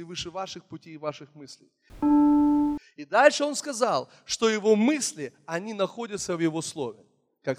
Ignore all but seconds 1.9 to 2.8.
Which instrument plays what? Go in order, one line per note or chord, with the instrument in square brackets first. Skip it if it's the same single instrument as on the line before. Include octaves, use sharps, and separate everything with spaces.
[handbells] D4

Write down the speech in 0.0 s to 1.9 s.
выше ваших путей и ваших мыслей.